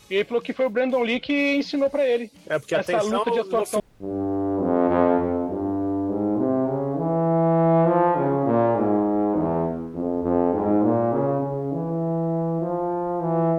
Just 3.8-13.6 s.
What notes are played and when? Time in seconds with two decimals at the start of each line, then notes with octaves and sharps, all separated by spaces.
4.01 G2
4.60 F2
4.90 F2
5.20 F2
5.49 G2
6.09 G#2
6.38 C3
6.68 C#3
6.97 E3
7.86 F3
8.16 C#3
8.46 A#2
8.75 G#2
9.35 E2
9.94 F2
10.24 F2
10.53 G#2
10.83 A#2
11.13 C#3
11.42 C#3
11.72 E3
12.61 F3
13.20 E3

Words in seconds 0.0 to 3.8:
E ele falou que foi o Brandon Lee que ensinou pra ele. É porque Essa atenção, luta de o atuação.